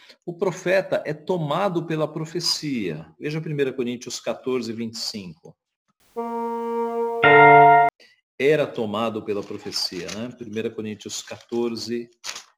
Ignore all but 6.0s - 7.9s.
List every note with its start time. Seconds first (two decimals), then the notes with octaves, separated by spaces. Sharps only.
6.17 A#3
7.24 D3 F5 A#5